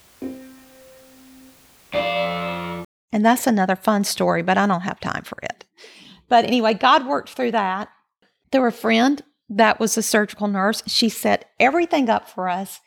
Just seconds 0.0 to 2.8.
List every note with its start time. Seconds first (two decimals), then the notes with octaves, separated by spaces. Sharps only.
0.22 C4
1.94 F2 D5 F5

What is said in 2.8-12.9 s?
And that's another fun story, but I don't have time for it. But anyway, God worked through that. There were a friend that was a surgical nurse. She set everything up for us.